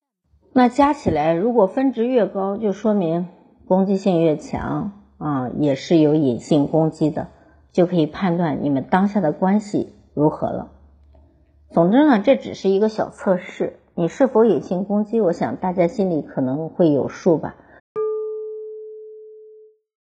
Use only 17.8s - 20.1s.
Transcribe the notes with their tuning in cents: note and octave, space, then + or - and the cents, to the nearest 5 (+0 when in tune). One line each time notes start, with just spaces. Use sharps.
A4 -30